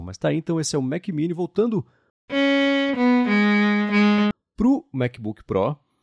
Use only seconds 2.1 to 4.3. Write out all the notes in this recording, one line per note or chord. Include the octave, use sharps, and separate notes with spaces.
C#4
B3
G#3
G#3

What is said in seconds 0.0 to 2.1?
Mas tá aí, então esse é o Mac Mini, voltando